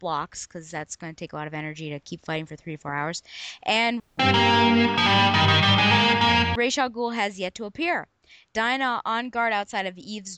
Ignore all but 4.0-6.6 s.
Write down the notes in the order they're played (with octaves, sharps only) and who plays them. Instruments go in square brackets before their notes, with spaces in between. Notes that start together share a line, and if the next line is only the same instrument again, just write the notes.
[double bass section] G2 [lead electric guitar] C4
[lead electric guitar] A#3
F3
[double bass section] G#2 [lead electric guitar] G3
[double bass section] G2 [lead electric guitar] D#3
[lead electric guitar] D#3
[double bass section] G#2 [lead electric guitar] G3
[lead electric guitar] G#3
A#3
[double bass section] F2 [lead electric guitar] A#3